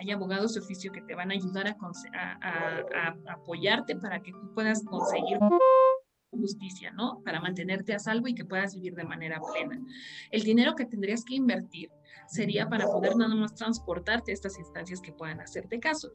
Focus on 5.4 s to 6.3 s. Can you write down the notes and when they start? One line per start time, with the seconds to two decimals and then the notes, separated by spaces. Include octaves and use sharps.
5.41 G#3
5.50 F4
5.60 C5